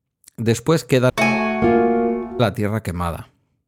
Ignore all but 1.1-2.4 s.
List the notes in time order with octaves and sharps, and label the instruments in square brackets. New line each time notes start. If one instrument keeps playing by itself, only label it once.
[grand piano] A3 [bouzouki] F#4 G#5
[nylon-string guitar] A#3 F4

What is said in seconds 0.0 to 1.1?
después queda